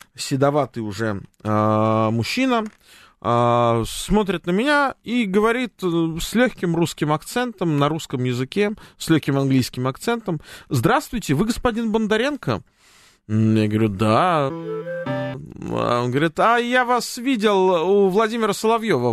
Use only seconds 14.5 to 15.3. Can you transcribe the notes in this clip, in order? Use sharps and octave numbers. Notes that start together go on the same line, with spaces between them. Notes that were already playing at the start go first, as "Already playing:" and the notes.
Already playing: E3
A4
C5
C3 D5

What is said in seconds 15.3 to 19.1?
Он говорит, а я вас видел, у Владимира Соловьева